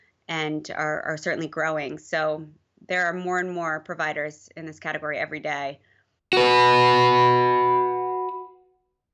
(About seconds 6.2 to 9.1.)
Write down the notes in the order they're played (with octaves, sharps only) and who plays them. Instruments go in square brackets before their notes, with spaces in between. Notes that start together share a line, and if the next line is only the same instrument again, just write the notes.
[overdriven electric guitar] F#4 B4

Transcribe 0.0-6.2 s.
and are, are certainly growing. So there are more and more providers in this category every day